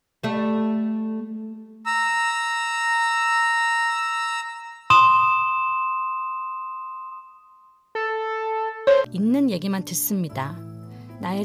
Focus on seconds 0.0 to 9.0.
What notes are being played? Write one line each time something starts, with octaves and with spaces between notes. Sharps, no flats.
G3 A3
A#5 E6
C6 D#6 E7
A4
C5 C#5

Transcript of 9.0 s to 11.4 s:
있는 얘기만 듣습니다. 나의